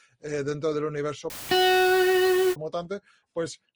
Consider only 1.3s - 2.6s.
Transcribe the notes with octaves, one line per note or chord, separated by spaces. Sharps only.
F#4